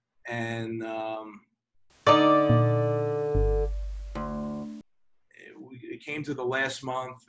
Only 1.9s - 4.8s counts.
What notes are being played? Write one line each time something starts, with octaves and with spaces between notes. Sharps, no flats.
D3 D#4 D5
A#2
G1
D2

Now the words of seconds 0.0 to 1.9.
and um,